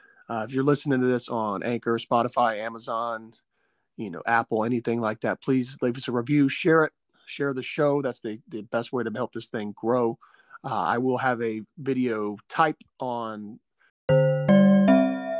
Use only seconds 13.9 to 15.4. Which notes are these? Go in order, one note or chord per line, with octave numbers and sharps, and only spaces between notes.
D3 C5
G3 D5
C4 E5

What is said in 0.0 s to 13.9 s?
Uh, if you're listening to this on Anchor, Spotify, Amazon, you know, Apple, anything like that, please leave us a review, share it, share the show. That's the, the best way to help this thing grow. Uh, I will have a video type on